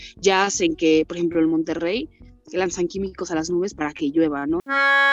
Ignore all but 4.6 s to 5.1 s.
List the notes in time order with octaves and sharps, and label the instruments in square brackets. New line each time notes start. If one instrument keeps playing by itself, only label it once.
[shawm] C#4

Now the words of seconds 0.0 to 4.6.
ya hacen que, por ejemplo, el Monterrey lanzan químicos a las nubes para que llueva, ¿no?